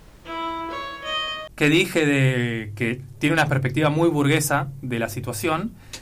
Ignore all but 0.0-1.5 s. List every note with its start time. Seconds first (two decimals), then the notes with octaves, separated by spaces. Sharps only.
0.25 E4
0.71 C#5
1.04 D#5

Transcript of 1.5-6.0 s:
que dije de que tiene una perspectiva muy burguesa de la situación,